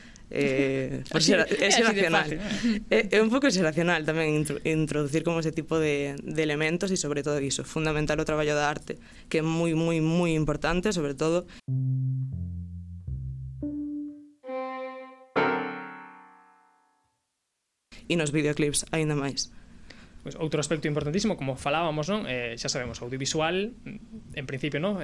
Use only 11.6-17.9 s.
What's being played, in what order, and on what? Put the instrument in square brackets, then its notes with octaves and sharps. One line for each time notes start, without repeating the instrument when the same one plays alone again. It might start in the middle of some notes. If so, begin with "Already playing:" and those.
[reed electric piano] C3
F2
C2
D4
[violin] C4
[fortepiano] D3 F#3 C4 A4 A#4